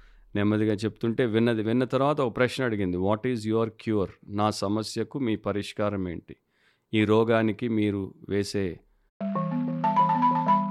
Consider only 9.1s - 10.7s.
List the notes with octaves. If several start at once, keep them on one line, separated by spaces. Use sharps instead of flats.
G3
E3
B3
E3
G3 A5
E3 B5
A5
B3
B5
E3 A5
G3 B5